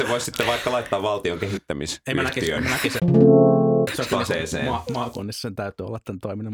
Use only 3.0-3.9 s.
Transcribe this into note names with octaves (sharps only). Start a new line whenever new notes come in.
F3
C#3
A3
C4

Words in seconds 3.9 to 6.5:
että se on ma- maakunnissa sen täytyy olla tämän toiminnan.